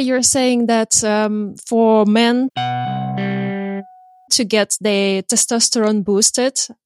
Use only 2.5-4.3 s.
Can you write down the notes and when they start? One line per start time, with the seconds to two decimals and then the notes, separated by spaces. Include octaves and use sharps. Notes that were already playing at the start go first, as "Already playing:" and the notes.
2.57 B2 F#5
2.87 C2
3.18 G3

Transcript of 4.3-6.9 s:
to get their testosterone boosted,